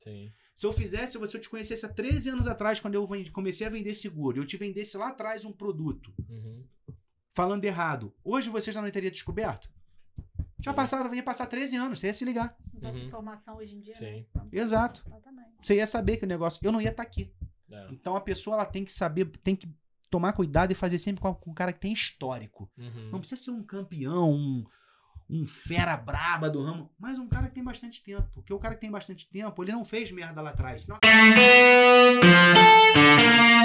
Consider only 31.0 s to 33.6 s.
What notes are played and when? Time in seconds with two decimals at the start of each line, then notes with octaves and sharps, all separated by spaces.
31.04 A3
31.37 B3
32.23 F3
32.56 A4
32.96 D3
33.18 A#3